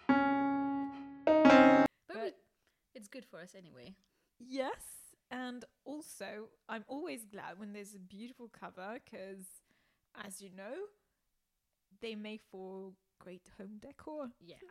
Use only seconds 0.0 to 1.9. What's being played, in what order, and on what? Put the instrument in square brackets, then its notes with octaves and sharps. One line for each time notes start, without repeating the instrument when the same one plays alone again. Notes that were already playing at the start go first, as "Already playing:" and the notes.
[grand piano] C#4
D#4
C#4
C4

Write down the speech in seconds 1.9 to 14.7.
But, But- we, it's good for us anyway. Yes. And also, I'm always glad when there's a beautiful cover because, as you know, they make for great home decor. Yeah,